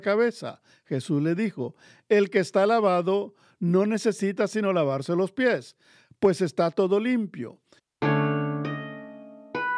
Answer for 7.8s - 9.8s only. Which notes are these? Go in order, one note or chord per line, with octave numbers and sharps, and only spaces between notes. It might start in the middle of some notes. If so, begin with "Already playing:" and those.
D3 A3 C#4 C#5
D#5
B4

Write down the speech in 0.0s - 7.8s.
cabeza. Jesús le dijo, el que está lavado no necesita sino lavarse los pies, pues está todo limpio.